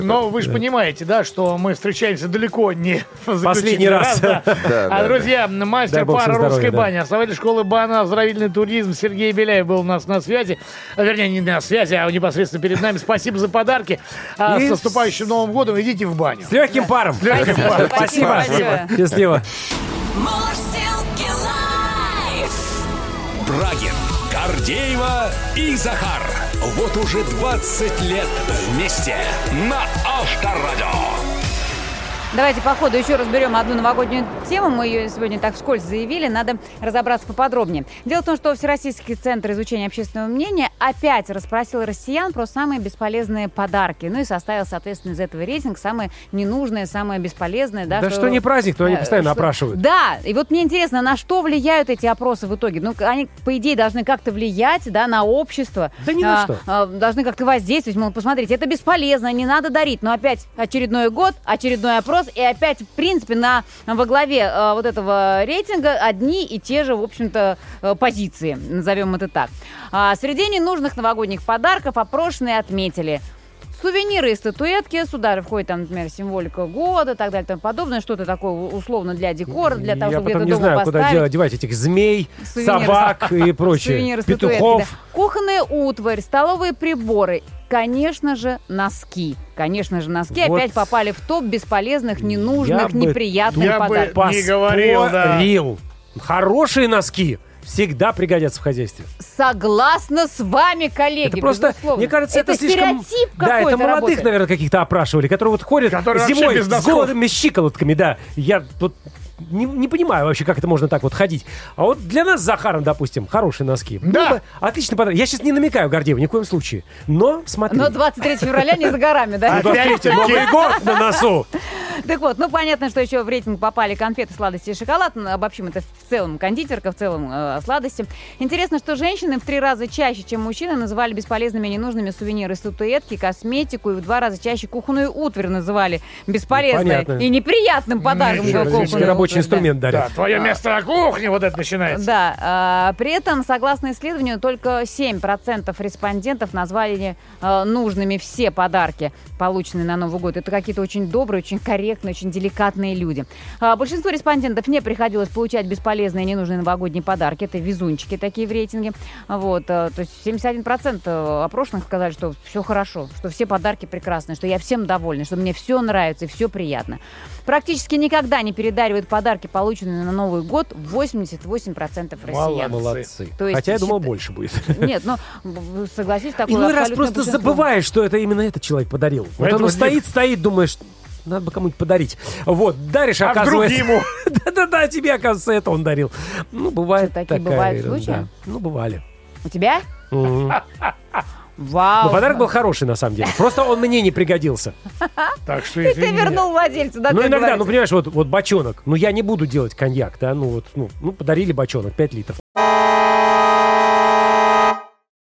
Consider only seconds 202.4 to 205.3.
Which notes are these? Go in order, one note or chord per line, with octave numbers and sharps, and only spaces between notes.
A3 G#4 D#5 G5 B5 D#6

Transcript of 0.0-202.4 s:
но вы же понимаете, да, что мы встречаемся далеко не в Последний раз. а, друзья, мастер здоровья, русской бани, основатель школы бана, оздоровительный туризм Сергей Беляев был у нас на связи. А, Вернее, не на связи, а непосредственно перед нами. Спасибо за подарки. А, И с наступающим Новым годом идите в баню. С легким паром. легким паром. Спасибо. Счастливо. Мурсилки лайф. Брагин, Гордеева и Захар. Вот уже 20 лет вместе на Авторадио. Давайте по ходу еще разберем одну новогоднюю тему. Мы ее сегодня так вскользь заявили. Надо разобраться поподробнее. Дело в том, что Всероссийский центр изучения общественного мнения опять расспросил россиян про самые бесполезные подарки. Ну и составил, соответственно, из этого рейтинг самые ненужные, самые бесполезные. Да, Да что не праздник, то они э, постоянно что- опрашивают. Да, и вот мне интересно, на что влияют эти опросы в итоге? Ну, они, по идее, должны как-то влиять, да, на общество. Да ни на А, что. а, должны как-то воздействовать. Мол, посмотрите, это бесполезно, не надо дарить. Но опять очередной год, очередной опрос, и опять, в принципе, на, во главе э, вот этого рейтинга одни и те же, в общем-то, э, позиции, назовем это так. А, среди ненужных новогодних подарков опрошенные отметили Сувениры и статуэтки, сюда же входит, там, например, символика года, так далее, и тому подобное, что-то такое условно для декора, для того, Я чтобы где-то не дома знаю, куда поставить. де- девать этих змей, Сувениры, собак и прочее. Сувениры, статуэтки, Петухов. да. Кухонная утварь, столовые приборы. Конечно же, носки. Конечно же, носки Вот. опять попали в топ бесполезных, Я ненужных, бы- неприятных я бы подарков. не говорил, да. Хорошие носки всегда пригодятся в хозяйстве. Согласна с вами, коллеги, Это просто, безусловно. мне кажется, это, слишком... стереотип Да, это молодых, работает. наверное, каких-то опрашивали, которые вот ходят Которые вообще зимой без с носков. голыми щиколотками, да. Я тут не, не понимаю вообще, как это можно так вот ходить. А вот для нас с Захаром, допустим, хорошие носки. Да. Бы Отлично подарок. Я сейчас не намекаю Гордееву ни в коем случае. Но смотри. Но 23 февраля не за горами, да? Ну, 23 Новый год на носу. Так вот, ну понятно, что еще в рейтинг попали конфеты, сладости и шоколад. Ну, обобщим это в целом кондитерка, в целом э, сладости. Интересно, что женщины в три раза чаще, чем мужчины, называли бесполезными и ненужными сувениры, статуэтки, косметику, и в два раза чаще кухонную утварь называли бесполезной Ну, понятно. и неприятным подарком. Физически рабочий инструмент дарят. Да, твое место на кухне, вот это начинается. Да, а, при этом, согласно исследованию, только 7% респондентов назвали э, нужными все подарки, полученные на Новый год. Это какие-то очень добрые, очень корректные, очень деликатные люди. А, большинству респондентов не приходилось получать бесполезные ненужные новогодние подарки. Это везунчики такие в рейтинге. Вот, то есть 71% опрошенных сказали, что все хорошо, что все подарки прекрасные, что я всем довольна, что мне все нравится и все приятно. Практически никогда не передаривают подарки, полученные на Новый год, 88% россиян. Молодцы. То есть Хотя я думал, счита- больше будет. Нет, ну, б- б- согласись, такое Иной раз просто большинство. забываешь, что это именно этот человек подарил. Вот Поэтому оно стоит, стоит, думаешь, надо бы кому-нибудь подарить. Вот, даришь, А оказывается... ему? Да-да-да, тебе, оказывается, это он дарил. Ну, бывает Что, такие такая бывают случаи? Ну, бывали. У тебя? Вау. Но подарок был хороший, на самом деле. Просто он мне не пригодился. Так что Ты извини. вернул владельцу, да? Ну, иногда, ну, понимаешь, вот, вот бочонок. Ну, я не буду делать коньяк, да, ну, вот, ну, ну, подарили бочонок, 5 литров.